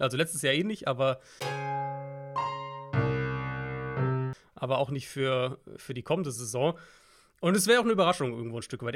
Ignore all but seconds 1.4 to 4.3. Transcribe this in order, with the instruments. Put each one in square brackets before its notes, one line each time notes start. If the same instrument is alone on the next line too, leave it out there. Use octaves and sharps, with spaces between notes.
[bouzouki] C#3 C5 G#5
[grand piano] A#5 C6
C2
C3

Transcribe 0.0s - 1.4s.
Also letztes Jahr ähnlich, eh aber,